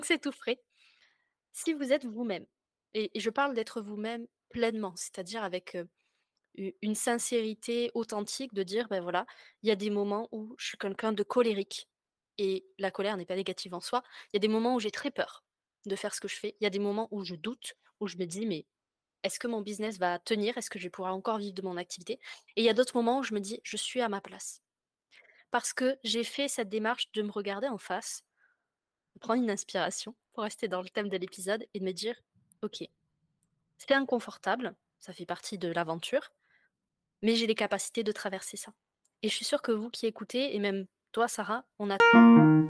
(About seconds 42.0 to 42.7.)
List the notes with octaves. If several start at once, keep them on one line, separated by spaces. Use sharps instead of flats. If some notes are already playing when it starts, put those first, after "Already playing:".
Already playing: A#4
A#3 F4
D#3